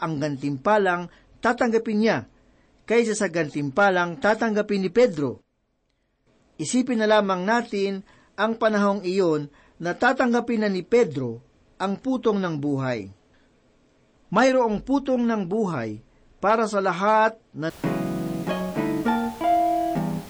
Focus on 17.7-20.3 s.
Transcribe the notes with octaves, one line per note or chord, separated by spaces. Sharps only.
C#3 E3 F#3 G#3 B3
F#2 F#3 C#5 D#5
G2 D3 A3 D#4 E4
A#3 A#4 G5 A5
E4 F5
E2 G2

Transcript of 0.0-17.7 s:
ang gantimpalang tatanggapin niya kaysa sa gantimpalang tatanggapin ni Pedro Isipin na lamang natin ang panahong iyon na tatanggapin na ni Pedro ang putong ng buhay. Mayroong putong ng buhay para sa lahat na